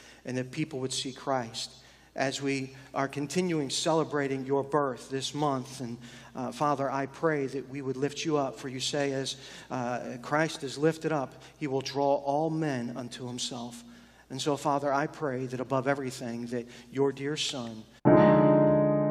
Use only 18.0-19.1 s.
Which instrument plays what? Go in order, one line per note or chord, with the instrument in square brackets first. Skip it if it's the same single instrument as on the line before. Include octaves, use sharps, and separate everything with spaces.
[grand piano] D3 F3 G#3 D#4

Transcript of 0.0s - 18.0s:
and that people would see Christ as we are continuing celebrating your birth this month. And uh, Father, I pray that we would lift you up, for you say, as uh, Christ is lifted up, he will draw all men unto himself. And so, Father, I pray that above everything, that your dear Son